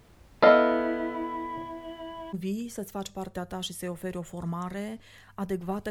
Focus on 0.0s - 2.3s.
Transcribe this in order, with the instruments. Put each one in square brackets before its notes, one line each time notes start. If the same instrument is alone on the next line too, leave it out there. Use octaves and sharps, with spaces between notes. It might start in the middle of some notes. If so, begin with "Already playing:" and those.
[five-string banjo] B3 D#5 [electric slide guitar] E4 [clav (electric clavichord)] A4 F5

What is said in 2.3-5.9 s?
vii să-ți faci partea ta și să-i oferi o formare adecvată